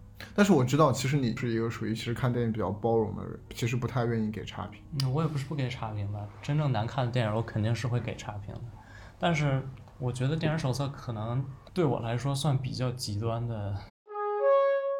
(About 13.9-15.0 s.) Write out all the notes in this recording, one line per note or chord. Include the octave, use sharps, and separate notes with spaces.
G#4
C#5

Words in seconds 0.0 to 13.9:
但是我知道，其实你是一个属于其实看电影比较包容的人，其实不太愿意给差评。我也不是不给差评吧，真正难看的电影我肯定是会给差评的，但是。我觉得电影手册可能对我来说算比较极端的